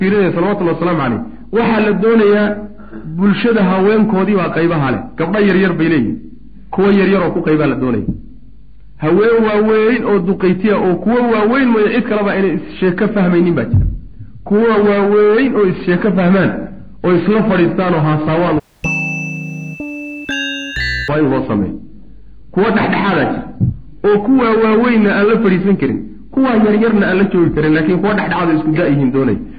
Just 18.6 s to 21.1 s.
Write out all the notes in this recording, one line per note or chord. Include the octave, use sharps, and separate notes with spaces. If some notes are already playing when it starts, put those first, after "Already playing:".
D#3 F#3 C4 E7
D4
C#4 G6 G#6 F7
B1 A6 B6